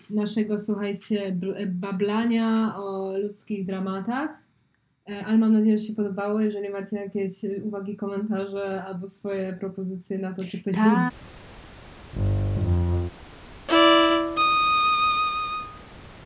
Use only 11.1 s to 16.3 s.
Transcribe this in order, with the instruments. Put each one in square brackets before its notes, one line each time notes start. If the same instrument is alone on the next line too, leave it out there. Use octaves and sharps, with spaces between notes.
[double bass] G1
F2
[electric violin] E4 D5
D#6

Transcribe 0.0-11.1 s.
Naszego, słuchajcie, bl- bablania o ludzkich dramatach. E, Ale mam nadzieję, że się podobało. Jeżeli macie jakieś e, uwagi, komentarze albo swoje propozycje na to, czy ktoś Tak.